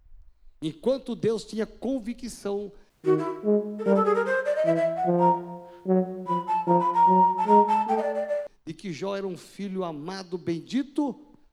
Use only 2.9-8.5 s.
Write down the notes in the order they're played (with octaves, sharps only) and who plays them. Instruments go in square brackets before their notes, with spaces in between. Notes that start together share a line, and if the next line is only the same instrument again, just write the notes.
[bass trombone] D#3 [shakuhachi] F#4
[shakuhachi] E4
[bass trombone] G#3
[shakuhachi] A4
[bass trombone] G3 [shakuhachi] A#4
[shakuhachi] A4
G#4
A#4
C5
D5
D#5
[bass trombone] E3 [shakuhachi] E5
[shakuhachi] E5
F#5
[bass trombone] F3
[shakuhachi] A#5
[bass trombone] F#3
[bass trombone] F3 [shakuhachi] B5
[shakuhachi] A5
[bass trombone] F3 [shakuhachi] A#5
[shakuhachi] B5
A#5
[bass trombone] F#3
[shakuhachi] A5
[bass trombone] G#3 [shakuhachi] A#5
[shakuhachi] A5
[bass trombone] A3 [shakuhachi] G5
[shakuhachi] D#5
D5
D5
D5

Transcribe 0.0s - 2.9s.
Enquanto Deus tinha convicção